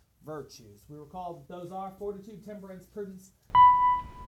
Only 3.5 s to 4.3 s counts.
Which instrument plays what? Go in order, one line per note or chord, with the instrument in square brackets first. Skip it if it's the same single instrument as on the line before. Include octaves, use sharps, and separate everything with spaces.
[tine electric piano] B5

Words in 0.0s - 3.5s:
virtues. We recall those are fortitude, temperance, prudence,